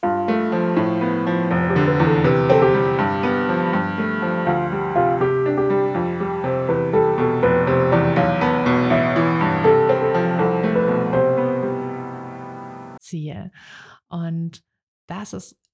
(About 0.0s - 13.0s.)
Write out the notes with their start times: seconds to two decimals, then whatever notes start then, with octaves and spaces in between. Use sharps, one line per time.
0.03 G2 F4
0.28 A3
0.52 F3
0.77 A2
1.01 B3
1.27 F3
1.51 F1
1.70 G4
1.76 D3
1.88 B4
2.00 E2
2.06 A4
2.24 C3 B4
2.50 C4 A4
2.62 G4
2.74 G3
2.98 G2
3.23 B3
3.49 F3
3.73 G2
3.98 A3
4.22 F3
4.47 D2 F4
4.72 G3
4.96 C3 F4
5.20 C3 G4
5.46 D4
5.57 G4
5.70 G3
5.94 F2 F4
6.20 G3 G4
6.44 C3 C5
6.69 E2 B4
6.93 G3 A4
7.18 B2 A4
7.43 F1 B4
7.67 C3 C5
7.92 E2 D5
8.16 B1 F5
8.41 B3 A5
8.66 B2
8.90 A1 E5
9.16 E3
9.41 G2
9.64 C3 A4
9.89 C4
10.01 A4
10.14 F3
10.39 C2 A4
10.63 A3
10.75 B4
10.87 B2
11.13 C3 C5
11.38 B3
11.62 G3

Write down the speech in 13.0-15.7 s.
Ziel. Und das ist